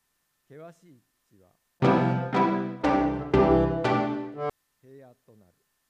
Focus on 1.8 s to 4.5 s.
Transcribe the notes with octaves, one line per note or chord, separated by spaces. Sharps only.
C3 F3 G3 B3 E4
C3 G3 B3 E4
C2 C3 G3 A3 D4 G4
E3
D3
C2 C3 E3 G3 D4 G4
B2 A3 D4 G4
D3